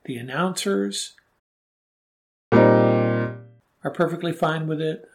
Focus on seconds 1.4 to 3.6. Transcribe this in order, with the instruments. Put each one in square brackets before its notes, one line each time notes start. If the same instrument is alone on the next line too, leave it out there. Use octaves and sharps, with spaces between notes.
[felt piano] A#2 G3 C4 D#4